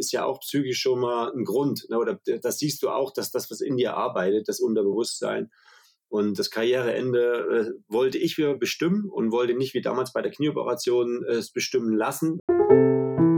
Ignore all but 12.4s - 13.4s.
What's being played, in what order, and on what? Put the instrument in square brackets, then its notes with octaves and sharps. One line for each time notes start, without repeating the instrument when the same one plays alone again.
[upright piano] F4
G#4
C3 A4
E3